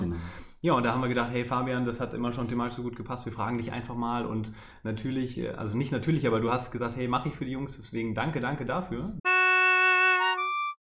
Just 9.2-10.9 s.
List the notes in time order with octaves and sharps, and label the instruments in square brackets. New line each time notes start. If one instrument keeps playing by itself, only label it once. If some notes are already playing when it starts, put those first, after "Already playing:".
[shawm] F#4 [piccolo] E7
[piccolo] A#5
D6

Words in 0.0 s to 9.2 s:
Genau. Ja, und da haben wir gedacht, hey Fabian, das hat immer schon thematisch so gut gepasst, wir fragen dich einfach mal und natürlich, äh, also nicht natürlich, aber du hast gesagt, hey, mache ich für die Jungs, deswegen danke, danke dafür.